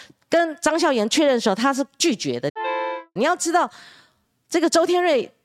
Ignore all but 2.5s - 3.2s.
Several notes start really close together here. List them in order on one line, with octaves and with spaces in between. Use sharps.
A4 F4 C5 E4